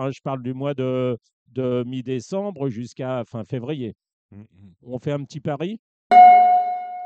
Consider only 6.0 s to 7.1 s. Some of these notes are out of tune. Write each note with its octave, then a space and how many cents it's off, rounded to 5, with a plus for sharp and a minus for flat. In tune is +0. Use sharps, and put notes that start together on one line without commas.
F#5 -40